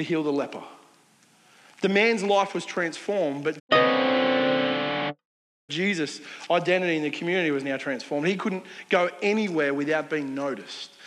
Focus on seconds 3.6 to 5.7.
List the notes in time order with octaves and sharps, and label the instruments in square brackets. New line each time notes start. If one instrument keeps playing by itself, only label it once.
[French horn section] A#2 C4 [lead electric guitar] D3 C#4 [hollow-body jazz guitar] B4 D#5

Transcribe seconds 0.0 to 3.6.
heal the leper. The man's life was transformed, but